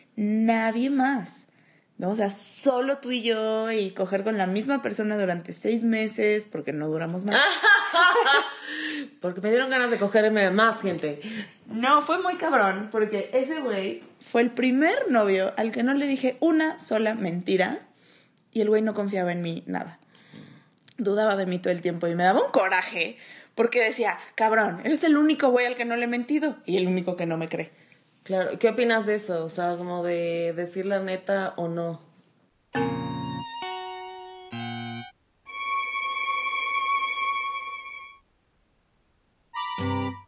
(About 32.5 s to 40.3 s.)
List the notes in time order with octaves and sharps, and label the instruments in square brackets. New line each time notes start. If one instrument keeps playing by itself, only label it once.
[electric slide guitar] F2 A#2 C#3 [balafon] C4 A#4 G#5 [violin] A#5
[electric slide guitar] F#4
[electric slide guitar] A#2 [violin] F#5 G5
[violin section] C#6 D7
[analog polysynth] A#5 B5 D6
[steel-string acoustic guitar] G2 C3 G4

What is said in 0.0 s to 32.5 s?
nadie más. ¿No? O sea, solo tú y yo y coger con la misma persona durante seis meses porque no duramos más. porque me dieron ganas de cogerme más gente. No, fue muy cabrón porque ese güey fue el primer novio al que no le dije una sola mentira y el güey no confiaba en mí nada. Dudaba de mí todo el tiempo y me daba un coraje porque decía, cabrón, eres el único güey al que no le he mentido y el único que no me cree. Claro, ¿qué opinas de eso? O sea, como de decir la neta o no.